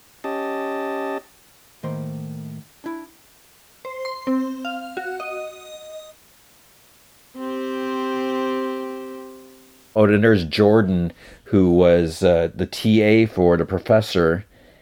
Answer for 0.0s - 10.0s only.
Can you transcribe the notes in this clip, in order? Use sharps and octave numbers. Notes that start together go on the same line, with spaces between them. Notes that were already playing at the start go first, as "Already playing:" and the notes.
C#4 G4 D#5 A5
A2 D#3 A#3 C5 C6
D4 E4
C5
C6
C4
F5
F#4
D#5
C4 G4 C5